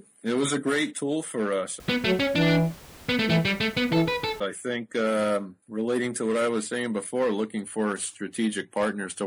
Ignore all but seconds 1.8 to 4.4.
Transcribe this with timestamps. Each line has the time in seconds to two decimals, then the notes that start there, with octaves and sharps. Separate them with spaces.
1.89 B3
2.04 F#3 A3
2.20 C#4
2.35 E3 D4
3.09 B3
3.19 A3
3.30 E3 A3
3.45 G3
3.61 A3
3.77 B3
3.92 E3 A4
4.08 B4
4.24 A4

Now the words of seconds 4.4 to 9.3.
I think, um, relating to what I was saying before, looking for strategic partners to